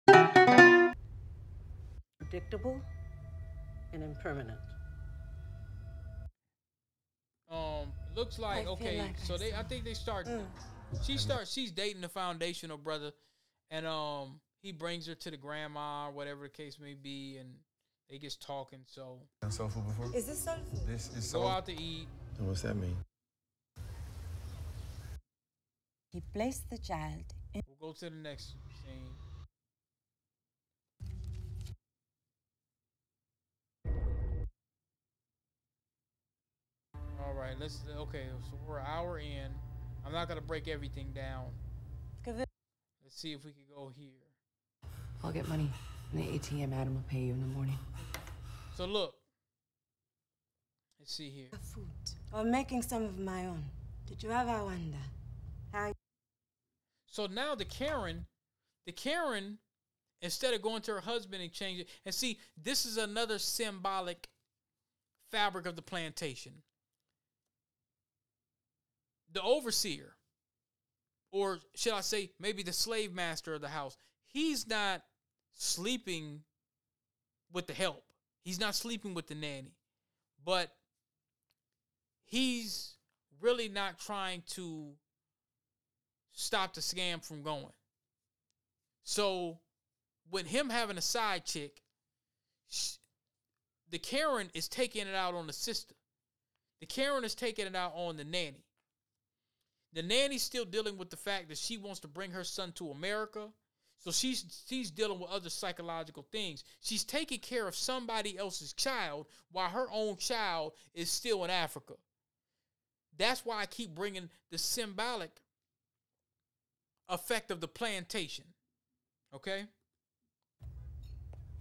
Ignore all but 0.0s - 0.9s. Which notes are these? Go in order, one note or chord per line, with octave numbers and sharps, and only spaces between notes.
G4
E3 F#4
F#4
G3 B3
F4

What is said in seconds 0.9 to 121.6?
Predictable and impermanent. Um, looks like I okay. like so I they, I think they start. She starts. She's dating the foundational brother, and um, he brings her to the grandma, or whatever the case may be, and they just talking. So Done soul food before? Is this soul food? This is go soul. out to eat. And what's that mean? He placed the child in We'll go to the next scene. All right, let's. Okay, so we're an hour in. I'm not gonna break everything down. Good. Let's see if we can go here. I'll get money in the ATM. Adam will pay you in the morning. So look. Let's see here. food or making some of my own. Did you ever wonder how So now the Karen, the Karen, instead of going to her husband and changing, and see, this is another symbolic fabric of the plantation. The overseer, or should I say, maybe the slave master of the house, he's not sleeping with the help. He's not sleeping with the nanny, but he's really not trying to stop the scam from going. So, with him having a side chick, sh- the Karen is taking it out on the sister. The Karen is taking it out on the nanny. The nanny's still dealing with the fact that she wants to bring her son to America. So she's she's dealing with other psychological things. She's taking care of somebody else's child while her own child is still in Africa. That's why I keep bringing the symbolic effect of the plantation. Okay?